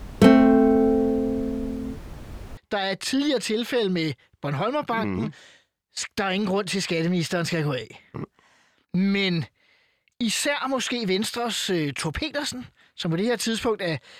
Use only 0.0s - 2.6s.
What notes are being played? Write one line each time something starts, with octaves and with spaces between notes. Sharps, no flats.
A3 C4